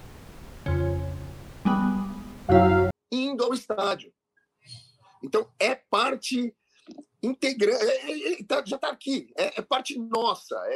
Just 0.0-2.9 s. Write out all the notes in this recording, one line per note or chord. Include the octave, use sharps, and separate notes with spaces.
F2 C#3
G3 G#3 B3
F#2 C3 F#3 E4 F5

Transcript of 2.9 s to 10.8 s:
indo ao estádio. Então, é parte integrante, é, é, é tá, já está aqui, é, é, parte nossa,